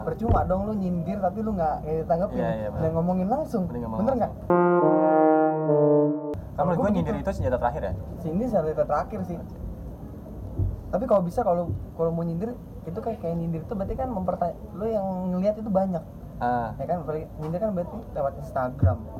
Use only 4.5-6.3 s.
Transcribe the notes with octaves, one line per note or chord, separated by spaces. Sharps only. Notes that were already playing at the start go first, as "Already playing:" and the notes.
Already playing: F3
D#3
D3